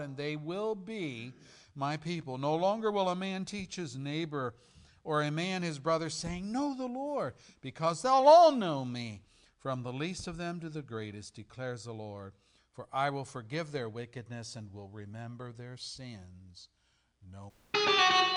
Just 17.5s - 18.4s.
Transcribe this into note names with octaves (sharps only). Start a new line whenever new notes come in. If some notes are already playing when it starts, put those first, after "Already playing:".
G#4
G4
F#4
F#4